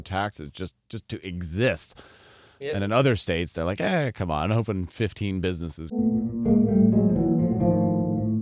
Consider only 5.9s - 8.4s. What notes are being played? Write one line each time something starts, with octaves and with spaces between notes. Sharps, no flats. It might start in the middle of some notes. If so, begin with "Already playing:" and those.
Already playing: A3 B3
A#2
A#2
A#2
A2 G#3 A#3
A2
G3 A3
A2
A#2 F#3 G#3
A#2 F3
E3 F#3
A#2
A2 F3
F#3
A2
D#3 F3
A2
A2
A2
A2